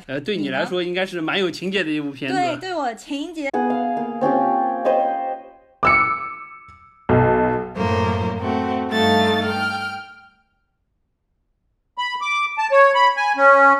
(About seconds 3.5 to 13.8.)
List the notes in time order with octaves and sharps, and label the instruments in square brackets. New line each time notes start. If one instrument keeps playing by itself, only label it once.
[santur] B3 G#4 F#5
F5
A#3
C4 C#4 F4 G4
C5 C#5 D#5 B5
[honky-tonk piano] D6 E6 C#7
B1
[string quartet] F#2 A2 A#3 C5
A3 C4 F#4
G2 A3 D#4 A4 F5 A6
G5 F6
[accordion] B5
D6
A5
C#5
B5
G#5
C#4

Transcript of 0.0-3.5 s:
呃，对你来说应该是蛮有情节的一部片子。对，对我情节。